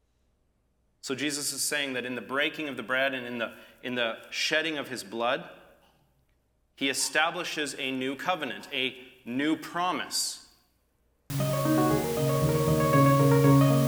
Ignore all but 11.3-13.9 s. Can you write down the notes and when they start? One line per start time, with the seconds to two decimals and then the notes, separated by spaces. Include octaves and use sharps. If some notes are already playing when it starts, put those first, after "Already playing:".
Already playing: C#3
11.39 F#3 D#5
11.53 C#5
11.65 A#3 D#4
11.78 F#4
11.90 D#2 G#4
12.04 A#4
12.17 C#3 D#5
12.29 C#5
12.42 D#2
12.49 A#4
12.55 C#5
12.67 D#2 D#5
12.80 C#5
12.93 C#3 C#5
13.06 C#5
13.20 C#3 A#4
13.32 A#4
13.44 C#3 C#5
13.61 D#5
13.71 A#3